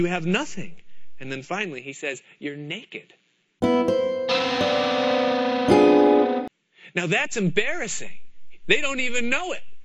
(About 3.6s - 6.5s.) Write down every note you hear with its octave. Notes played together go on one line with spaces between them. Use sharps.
B3 E4
C5
B3 C4
D5
D4 F4 G#4